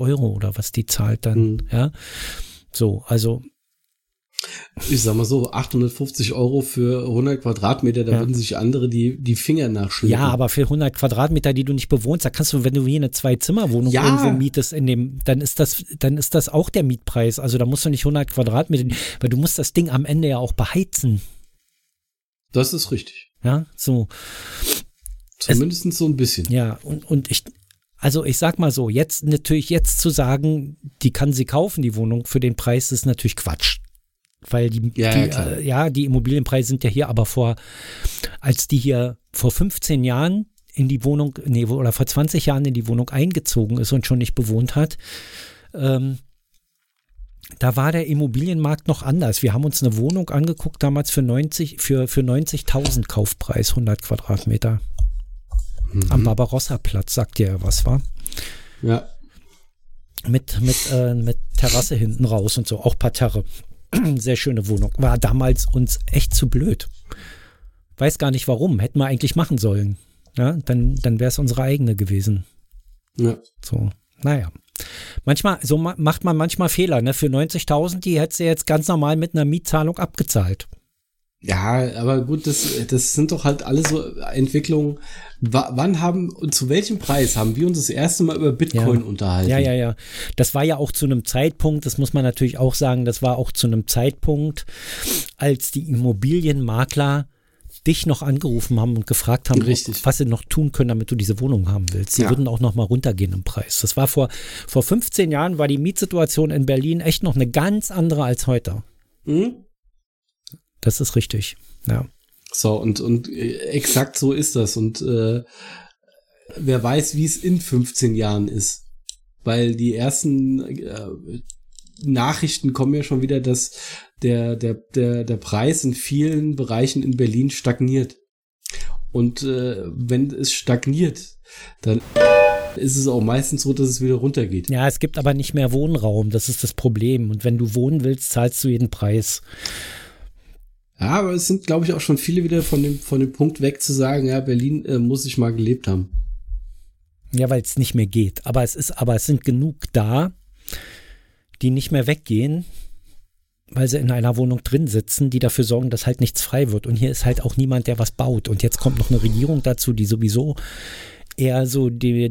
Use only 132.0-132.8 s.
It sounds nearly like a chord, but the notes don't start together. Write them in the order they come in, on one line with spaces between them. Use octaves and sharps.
D5 B4 G#5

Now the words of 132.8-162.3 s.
ist es auch meistens so, dass es wieder runtergeht. Ja, es gibt aber nicht mehr Wohnraum, das ist das Problem. Und wenn du wohnen willst, zahlst du jeden Preis. Ja, aber es sind, glaube ich, auch schon viele wieder von dem, von dem Punkt weg zu sagen, ja, Berlin äh, muss ich mal gelebt haben. Ja, weil es nicht mehr geht. Aber es ist, aber es sind genug da, die nicht mehr weggehen, weil sie in einer Wohnung drin sitzen, die dafür sorgen, dass halt nichts frei wird. Und hier ist halt auch niemand, der was baut. Und jetzt kommt noch eine Regierung dazu, die sowieso eher so die,